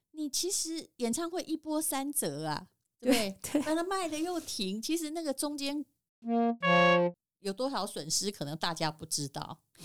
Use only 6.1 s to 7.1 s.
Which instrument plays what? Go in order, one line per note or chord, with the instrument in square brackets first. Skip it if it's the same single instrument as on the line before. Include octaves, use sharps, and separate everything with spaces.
[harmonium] A#3
[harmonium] F3 [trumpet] C#5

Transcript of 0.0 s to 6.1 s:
你其实演唱会一波三折啊。对，但他卖的又停，其实那个中间